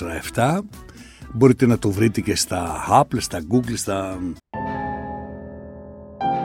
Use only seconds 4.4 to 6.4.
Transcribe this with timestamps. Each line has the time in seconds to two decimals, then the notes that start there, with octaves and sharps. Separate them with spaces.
4.54 E1 D2 C3 A5
4.74 G#5
4.96 G#5
6.21 C#3 F3 A#3 G5